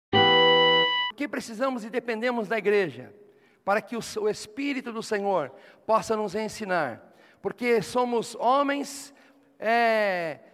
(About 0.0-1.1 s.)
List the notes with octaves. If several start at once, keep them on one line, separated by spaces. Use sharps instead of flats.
E3 B3 G4 B5